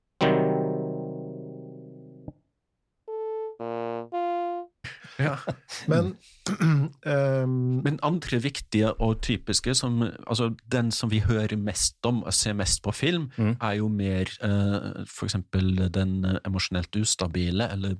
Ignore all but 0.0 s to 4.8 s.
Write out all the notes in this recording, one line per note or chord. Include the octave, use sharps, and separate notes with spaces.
C3 D#3 F#3 G3 C4
A4
A#2
F4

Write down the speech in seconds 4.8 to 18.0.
Ja. Men um, Men andre viktige og typiske, som, altså den som vi hører mest om og ser mest på film, er jo mer uh, for eksempel den eh, emosjonelt ustabile, eller